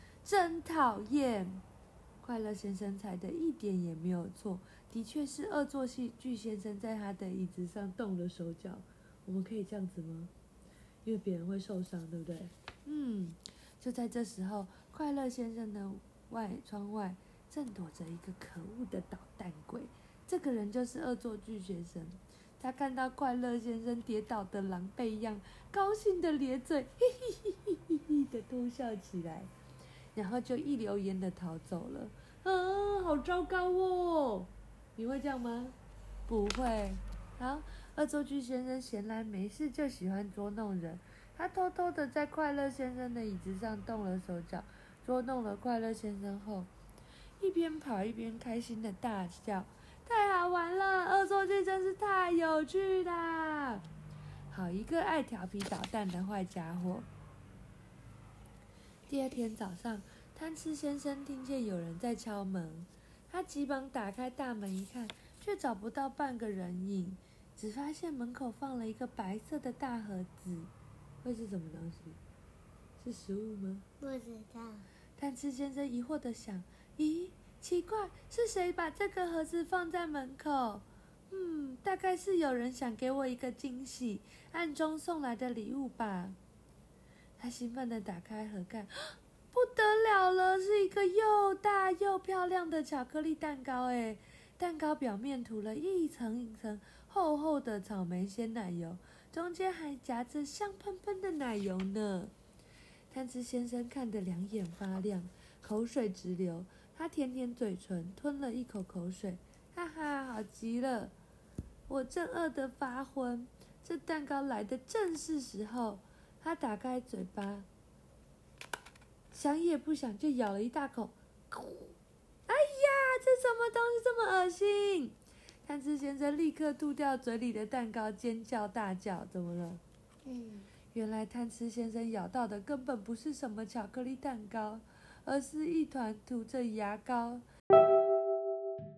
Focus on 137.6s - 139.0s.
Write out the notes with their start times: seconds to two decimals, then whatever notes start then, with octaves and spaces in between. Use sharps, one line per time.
137.70 G4 E5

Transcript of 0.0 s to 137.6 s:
真讨厌！”快乐先生猜的一点也没有错，的确是恶作剧先生在他的椅子上动了手脚。我们可以这样子吗？因为别人会受伤，对不对？嗯，就在这时候，快乐先生的外窗外正躲着一个可恶的捣蛋鬼。这个人就是恶作剧先生。他看到快乐先生跌倒的狼狈样，高兴的咧嘴，嘿嘿嘿嘿嘿嘿的偷笑起来，然后就一溜烟的逃走了。啊，好糟糕哦！你会这样吗？不会。好，恶作剧先生闲来没事就喜欢捉弄人。他偷偷的在快乐先生的椅子上动了手脚，捉弄了快乐先生后，一边跑一边开心的大笑，太好玩了！恶作剧真是太有趣啦！好一个爱调皮捣蛋的坏家伙。第二天早上，贪吃先生听见有人在敲门，他急忙打开大门一看，却找不到半个人影，只发现门口放了一个白色的大盒子，会是什么东西？是食物吗？不知道。贪吃先生疑惑的想：“咦，奇怪，是谁把这个盒子放在门口？嗯，大概是有人想给我一个惊喜，暗中送来的礼物吧。”他兴奋的打开盒盖，不得了了，是一个又大又漂亮的巧克力蛋糕诶！蛋糕表面涂了一层一层厚厚的草莓鲜奶油，中间还夹着香喷喷的奶油呢。贪吃先生看得两眼发亮，口水直流。他舔舔嘴唇，吞了一口口水，哈哈，好极了！我正饿得发昏，这蛋糕来的正是时候。他打开嘴巴，想也不想就咬了一大口。哎呀，这什么东西这么恶心！贪吃先生立刻吐掉嘴里的蛋糕，尖叫大叫：“怎么了？”嗯，原来贪吃先生咬到的根本不是什么巧克力蛋糕，而是一团涂着牙膏、